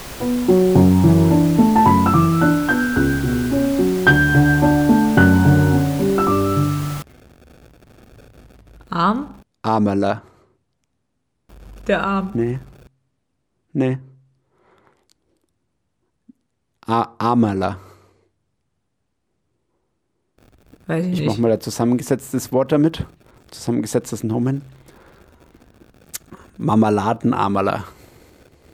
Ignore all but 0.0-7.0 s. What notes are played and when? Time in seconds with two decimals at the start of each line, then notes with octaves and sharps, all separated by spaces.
0.20 B3
0.48 F#3
0.75 F#2
1.04 E3
1.31 D4
1.58 A3
1.76 A5
1.86 F#2 B5
2.06 E6
2.14 E3 D6
2.41 D4 F#6
2.68 B3 G6
2.96 C#2 F#6
3.23 B2
3.51 C#4
3.79 F#3
4.07 D2 G6
4.34 D3
4.62 D4
4.89 A3
5.17 F#2 F#6
5.45 D3
5.73 C#4
5.99 G3
6.18 E6
6.27 G2 D6
6.56 D3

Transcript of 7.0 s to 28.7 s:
Arm? Amala. Der Arm. Nee. Nee. A Amala. Weiß ich, ich nicht. Ich mach mal ein zusammengesetztes Wort damit. Zusammengesetztes Nomen. Marmeladenamala.